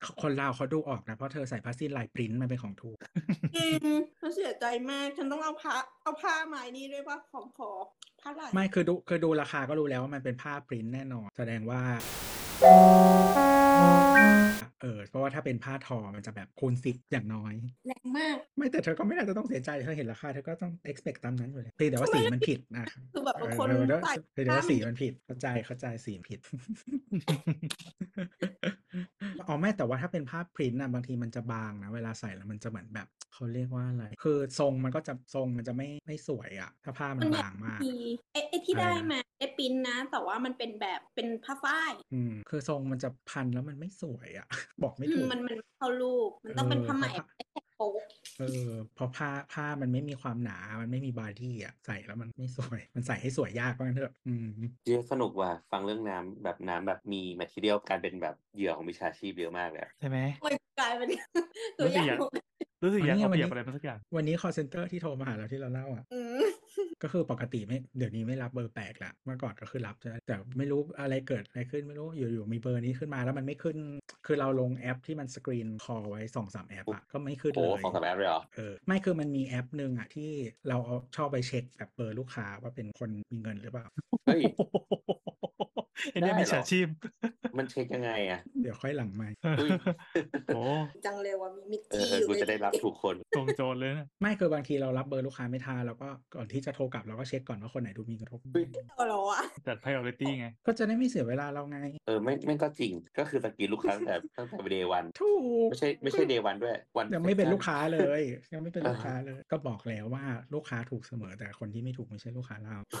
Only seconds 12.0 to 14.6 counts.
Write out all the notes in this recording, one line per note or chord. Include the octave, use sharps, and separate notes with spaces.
F#3 G4 C5 E5 F#5
C#4
F3
G#3 G6 A#6 D7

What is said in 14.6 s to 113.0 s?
เออเพราะว่าถ้าเป็นผ้าทอมันจะแบบคูณสิบอย่างน้อย แรงมาก ไม่แต่เธอก็ไม่น่าจะต้องเสียใจเธอเห็นราคาเธอก็ต้อง expect ตามนั้นอยู่แล้วเพียงแต่ว่าสีมันผิดนะคือแบบเอบางอคนเดี๋ยวเดี๋ยวใส่เดี๋ยวว่าผ้าสีมันผิดเข้าใจเข้าใจสีมันผิด อ๋อไม่แต่ว่าถ้าเป็นผ้าพริ้นท์อะบางทีมันจะบางนะ เวลาใส่แล้วมันจะเหมือนแบบ เขาเรียกว่าอะไร คือทรงมันก็จะทรงมันจะไม่ไม่สวยอะถ้าผ้ามันบางมากมีไอ้ไอ้ที่อะไรได้นะมาได้ปริ้นนะ แต่ว่ามันเป็นแบบเป็นผ้าฝ้ายอืมคือทรงมันจะพันแล้วมันไม่สวยอะบอกไม่อืถูมกมันมันไม่เข้ารูปมันต้องเป็นเออผ้าไหมเพราะไม่ใช่โป๊กเออพอผ้าผ้ามันไม่มีความหนา มันไม่มีบอดี้อะใส่แล้วมันไม่สวย มันใส่ให้สวยยากว่างั้นเถอะอืมเจียสนุกว่ะฟังเรื่องน้ำแบบน้ำแบบมีแมทเทียลการเป็นแบบเหยื่อของมิจฉาชีพเยอะมากเลยอะใช่ไหมมันกลายเป็นตัวรู้อสึกย่างอยาก รู้สึกอยากวันนี้เอาเปรียบวันนี้อะไรมาสักอย่าง วันนี้ call center ที่โทรมาหาเราที่เราเล่าอะอืม ก็คือปกติไม่เดี๋ยวนี้ไม่รับเบอร์แปลกละเมื่อก่อนก็คือรับใช่ไหมแต่ไม่รู้อะไรเกิดอะไรขึ้นไม่รู้อยู่ๆมีเบอร์นี้ขึ้นมาแล้วมันไม่ขึ้น คือเราลงแอปที่มัน screen call ไว้สองสามแอปอะก็ไม่ขึ้นโอ้เลยสองสามแอปเลยเหรอเออไม่คือมันมีแอปหนึ่งอะที่ เราเอาชอบไปเช็คแบบเบอร์ลูกค้าว่าเป็นคนมีเงินหรือเปล่าเฮ้ยไอ้เนี่ยได้เหรอมิจฉาชีพมันเช็คยังไงอะ เดี๋ยวค่อยหลังไม่อุ้ยโอ้ จังเลยว่ามีมิตรเออที่เอออยู่กูในจะได้รับถูกคนตรงโจรเลยนะ ไม่คือบางทีเรารับเบอร์ลูกค้าไม่ทันแล้วก็ก่อนที่จะโทรกลับเราก็เช็คก่อนว่าคนไหนดูมีกระทบอุ๊ยตัวเราอะจัด priority ไง ก็จะได้ไม่เสียเวลาเราไง เออไม่ไม่ก็จริงก็คือสกรีนลูกค้าตั้งแต่ตั้งแต่เดย์วันถู กไม่ใช่ไม่ใช่เดย์วันด้วยวันยังไม่เป็นลูกค้าเลยยังไม่เป็นลูกค้าเลย ก็บอกแล้วว่าลูกค้าถูกเสมอแต่คนที่ไม่ถูกไม่ใช่ลูกค้าเรา